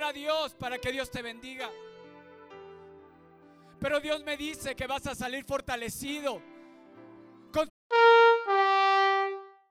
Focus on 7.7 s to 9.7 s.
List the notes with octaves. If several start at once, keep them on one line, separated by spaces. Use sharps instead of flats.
A#4
G4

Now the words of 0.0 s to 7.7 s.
a Dios para que Dios te bendiga. Pero Dios me dice que vas a salir fortalecido, con